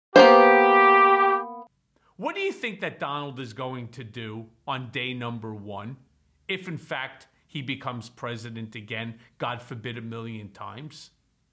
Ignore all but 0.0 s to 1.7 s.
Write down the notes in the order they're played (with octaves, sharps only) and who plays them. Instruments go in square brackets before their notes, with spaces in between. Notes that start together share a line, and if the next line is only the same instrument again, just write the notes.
[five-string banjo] A#3 B3 C5 [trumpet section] G4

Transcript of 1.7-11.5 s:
What do you think that Donald is going to do on day number one if, in fact, he becomes president again, God forbid, a million times?